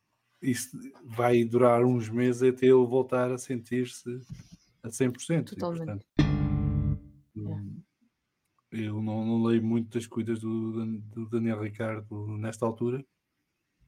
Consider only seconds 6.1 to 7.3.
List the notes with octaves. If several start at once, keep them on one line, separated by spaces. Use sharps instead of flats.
G1 C#2 D3 D4